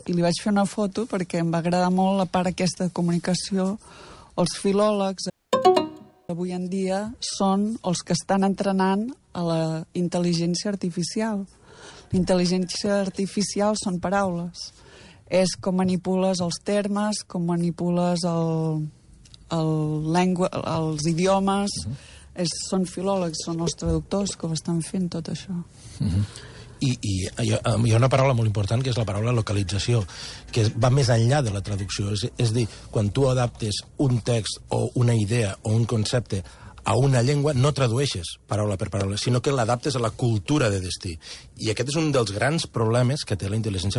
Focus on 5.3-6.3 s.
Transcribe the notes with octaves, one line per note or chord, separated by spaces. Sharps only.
C5
F#4
D#4